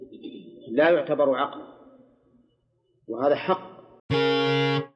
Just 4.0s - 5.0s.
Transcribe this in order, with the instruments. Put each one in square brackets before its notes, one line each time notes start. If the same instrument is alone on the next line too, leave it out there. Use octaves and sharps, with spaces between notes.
[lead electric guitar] C#3 G#4 [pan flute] A#4